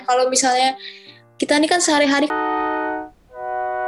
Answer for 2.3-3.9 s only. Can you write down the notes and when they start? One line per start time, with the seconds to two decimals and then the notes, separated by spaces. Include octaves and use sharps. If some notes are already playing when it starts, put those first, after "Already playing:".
Already playing: D#4 F#4 A4 D#5 F#5
3.31 F#4 B4 D#5 F#5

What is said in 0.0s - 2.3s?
kalau misalnya kita ini kan sehari-hari